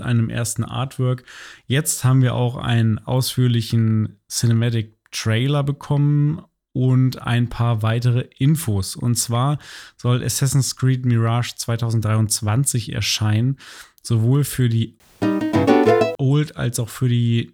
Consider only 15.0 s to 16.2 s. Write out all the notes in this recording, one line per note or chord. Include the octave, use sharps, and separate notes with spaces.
G3 D#4
D#4
G2 C#3 D#4 E4
B3 D4 F#4 G4 A4 C#5
F4 A4 B4 E5 F5
E5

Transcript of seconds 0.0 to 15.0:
einem ersten Artwork. Jetzt haben wir auch einen ausführlichen Cinematic Trailer bekommen und ein paar weitere Infos. Und zwar soll Assassin's Creed Mirage 2023 erscheinen sowohl für die